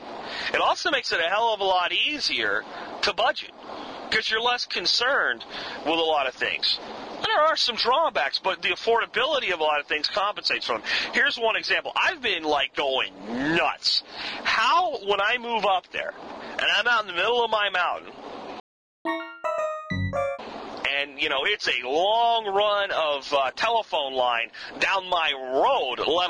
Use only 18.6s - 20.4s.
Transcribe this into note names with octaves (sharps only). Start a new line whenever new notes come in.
E4 A#5 C#6 A#6
F6
D#5 E5 B5 E6
D#5 D#6
G1 F#2 B6
C#5 D5 F5 D6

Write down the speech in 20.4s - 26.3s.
and you know it's a long run of uh, telephone line down my road, let